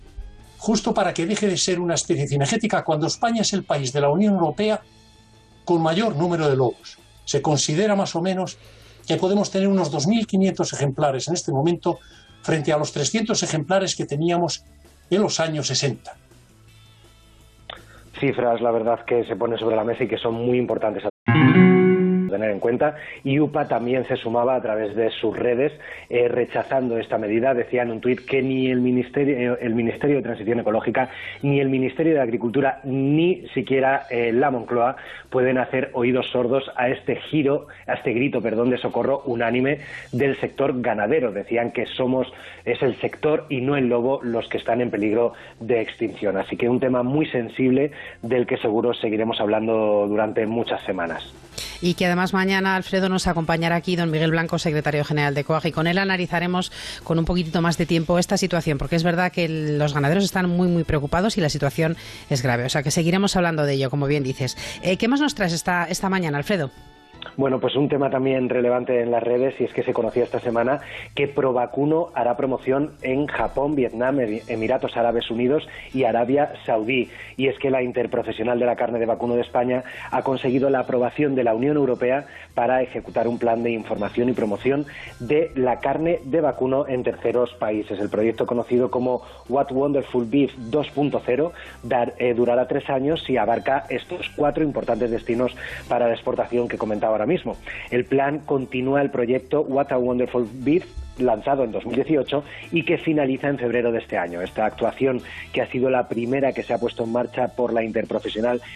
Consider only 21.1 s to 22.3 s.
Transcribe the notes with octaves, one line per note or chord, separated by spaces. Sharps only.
A#2
D#3
C3
D#3
F#3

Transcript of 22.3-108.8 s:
tener en cuenta. Y UPA también se sumaba a través de sus redes eh, rechazando esta medida. Decía en un tuit que ni el Ministerio, el Ministerio de Transición Ecológica, ni el Ministerio de Agricultura, ni siquiera eh, la Moncloa pueden hacer oídos sordos a este giro, a este grito, perdón, de socorro unánime del sector ganadero. Decían que somos, es el sector y no el lobo los que están en peligro de extinción. Así que un tema muy sensible del que seguro seguiremos hablando durante muchas semanas. Y que además mañana Alfredo nos acompañará aquí, don Miguel Blanco, secretario general de COAG, y con él analizaremos con un poquitito más de tiempo esta situación, porque es verdad que los ganaderos están muy, muy preocupados y la situación es grave. O sea que seguiremos hablando de ello, como bien dices. Eh, ¿Qué más nos traes esta, esta mañana, Alfredo? Bueno, pues un tema también relevante en las redes y es que se conocía esta semana que Provacuno hará promoción en Japón, Vietnam, Emiratos Árabes Unidos y Arabia Saudí. Y es que la Interprofesional de la Carne de Vacuno de España ha conseguido la aprobación de la Unión Europea para ejecutar un plan de información y promoción de la carne de vacuno en terceros países. El proyecto conocido como What Wonderful Beef 2.0 eh, durará tres años y abarca estos cuatro importantes destinos para la exportación que comentaba ahora mismo. El plan continúa el proyecto What a Wonderful Beef lanzado en 2018 y que finaliza en febrero de este año. Esta actuación, que ha sido la primera que se ha puesto en marcha por la interprofesional